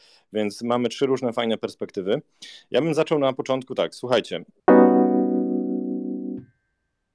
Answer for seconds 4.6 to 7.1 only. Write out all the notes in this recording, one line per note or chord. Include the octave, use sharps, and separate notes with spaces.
G3 B3 C#4 D#4 F#4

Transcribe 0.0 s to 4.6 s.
Więc mamy trzy różne fajne perspektywy. Ja bym zaczął na początku tak, słuchajcie,